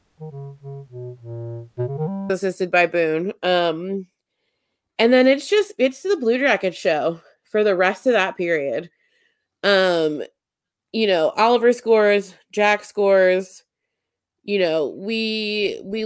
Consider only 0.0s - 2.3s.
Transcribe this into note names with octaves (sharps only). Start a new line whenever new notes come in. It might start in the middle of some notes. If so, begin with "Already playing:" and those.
D#3
C#3
C#3
B2
A#2
B2
C#3
D#3
G3